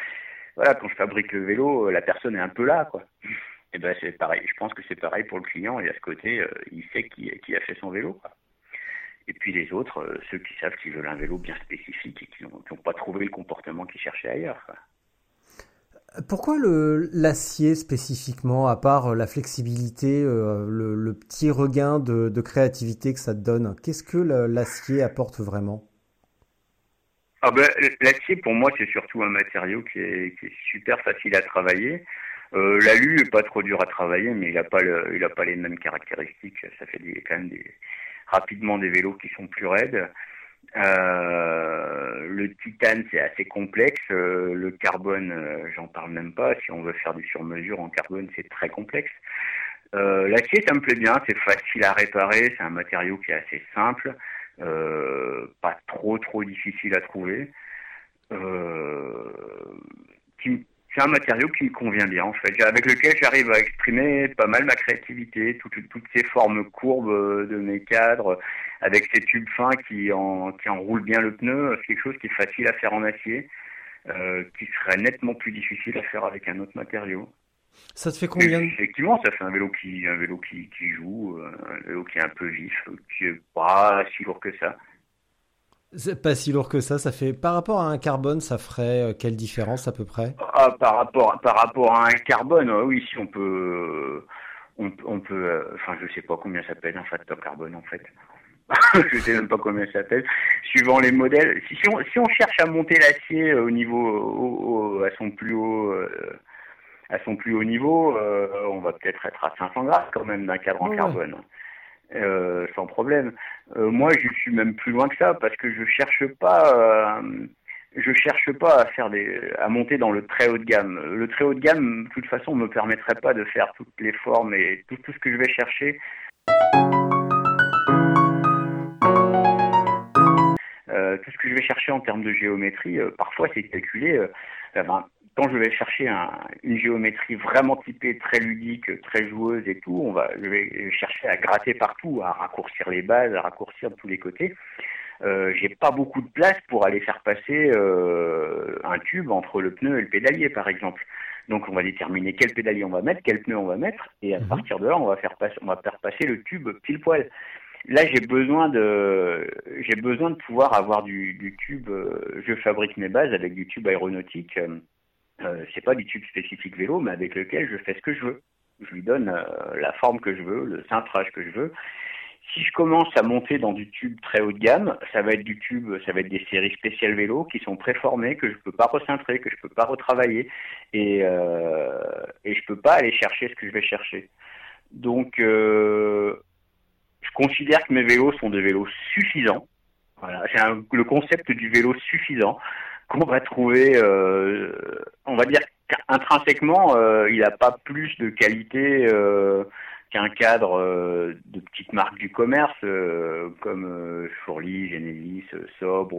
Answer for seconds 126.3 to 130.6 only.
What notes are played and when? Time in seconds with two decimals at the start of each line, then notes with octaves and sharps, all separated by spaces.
126.48 E5
126.61 F#5
126.73 C#3 F#3 G#5
126.92 B5
127.11 C#6
127.31 D#6
127.45 E6
127.59 F#6
127.73 E6
127.87 C#3 E3 D#6
128.16 C#6
128.44 D#6
129.02 A#2 C#6
129.05 F#3
129.16 C#6
129.34 F#5
129.44 G#5
129.59 G#5
129.73 A#5
129.87 B5
130.15 C#3 E3 D#6
130.26 C#6
130.38 B5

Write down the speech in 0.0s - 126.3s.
Voilà, quand je fabrique le vélo, la personne est un peu là, quoi. Et ben c'est pareil. Je pense que c'est pareil pour le client. Et à ce côté, il sait qui, a fait son vélo. Et puis les autres, euh, ceux qui savent qu'ils veulent un vélo bien spécifique et qui n'ont pas trouvé le comportement qu'ils cherchaient ailleurs. Pourquoi l'acier spécifiquement, à part la flexibilité, euh, le, petit regain de, de, créativité que ça te donne? Qu'est-ce que l'acier apporte vraiment? Ah ben, L'acier, pour moi, c'est surtout un matériau qui est, qui est super facile à travailler. Euh, L'alu est pas trop dur à travailler, mais il a pas le, il a pas les mêmes caractéristiques. Ça fait des, quand même des, rapidement des vélos qui sont plus raides. Euh, le titane c'est assez complexe, euh, le carbone euh, j'en parle même pas. Si on veut faire du sur-mesure en carbone c'est très complexe. Euh, L'acier ça me plaît bien, c'est facile à réparer, c'est un matériau qui est assez simple, pas trop trop difficile à trouver, c'est un matériau qui me convient bien en fait, avec lequel j'arrive à exprimer pas mal ma créativité, toutes, toutes ces formes courbes euh, de mes cadres, avec ces tubes fins qui, en, qui enroulent bien le pneu, c'est quelque chose qui est facile à faire en acier, euh, qui serait nettement plus difficile à faire avec un autre matériau. Ça te fait combien Effectivement, ça fait un vélo qui, un vélo qui, qui joue, euh, un vélo qui est un peu vif, qui est pas si lourd que ça. C'est pas si lourd que ça. Ça fait par rapport à un carbone, ça ferait euh, quelle différence à peu près? Ah, Par rapport par rapport à un carbone, oui, si on peut, on, on peut. Euh, enfin, je sais pas combien ça pèse un facteur carbone en fait. je sais même pas combien ça pèse. Suivant les modèles, si, si, on, si on cherche à monter l'acier au niveau à son plus haut. à son plus haut niveau, on va peut-être être à 500 grammes quand même d'un cadre en carbone. Euh, sans problème. Euh, moi, je suis même plus loin que ça parce que je cherche pas, euh, je cherche pas à faire des, à monter dans le très haut de gamme. Le très haut de gamme, de toute façon, me permettrait pas de faire toutes les formes et tout, ce que je vais chercher